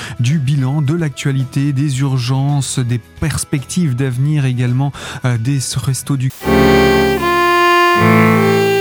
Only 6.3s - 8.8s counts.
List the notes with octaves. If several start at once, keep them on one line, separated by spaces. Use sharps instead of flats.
D2 C#3 F3 A3 G4
F4
A2 E3 A3
G4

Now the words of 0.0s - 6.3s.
du bilan, de l'actualité, des urgences, des perspectives d'avenir également euh, des Restos du